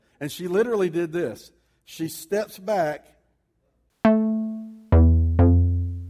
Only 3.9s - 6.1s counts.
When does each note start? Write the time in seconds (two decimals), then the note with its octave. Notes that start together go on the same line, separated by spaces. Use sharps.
4.05 A3
4.92 E2
5.39 F2